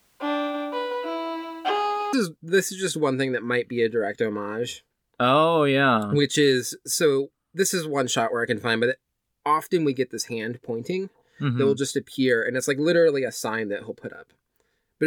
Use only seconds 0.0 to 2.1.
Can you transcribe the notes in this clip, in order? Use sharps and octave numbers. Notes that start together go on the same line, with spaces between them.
D4 G5
B4
E4
G#4